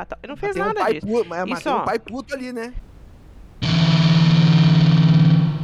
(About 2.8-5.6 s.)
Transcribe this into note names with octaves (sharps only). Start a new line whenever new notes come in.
D3 E3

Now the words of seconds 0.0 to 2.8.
Tal. Ele não fez tem um nada pai disso. puto, mas, mas Isso, tem um pai puto ali, né?